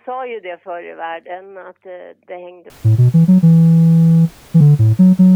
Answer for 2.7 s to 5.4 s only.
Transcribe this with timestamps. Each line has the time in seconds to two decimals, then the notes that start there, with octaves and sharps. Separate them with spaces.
2.84 A2
2.98 B2
3.14 E3
3.28 F#3
3.43 E3
4.54 E3
4.60 D3
4.79 A2
4.99 F#3
5.19 F#3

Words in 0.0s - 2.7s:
sa ju det förr i världen, att eh, det hängde